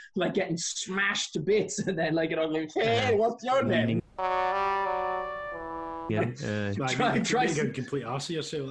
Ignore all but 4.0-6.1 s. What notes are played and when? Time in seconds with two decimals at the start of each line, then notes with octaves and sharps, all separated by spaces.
4.18 F#3 D5
4.52 G3
4.86 F#3
5.53 E3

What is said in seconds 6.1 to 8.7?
name? in, aye. Aye, Try- make, try make some- a complete arse of yourself.